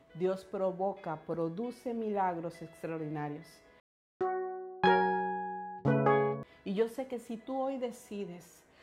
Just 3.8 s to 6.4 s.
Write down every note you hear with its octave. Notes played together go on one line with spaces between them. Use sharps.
F#4
F#3 A#4 G#5 G#6
C#3 A3 B4
G#4 C#5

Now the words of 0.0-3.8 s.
Dios provoca, produce milagros extraordinarios.